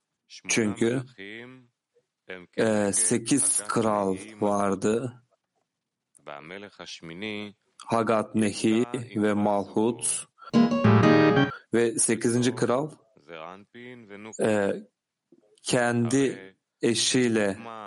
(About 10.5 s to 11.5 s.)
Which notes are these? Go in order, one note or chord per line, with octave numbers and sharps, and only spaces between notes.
E3 G#3 A#3
C#5
A2 F3 G3 G#3
A#2 D#3 G3 D#4 G#4
C#3 G5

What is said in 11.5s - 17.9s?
ve sekizinci kral e, kendi eşiyle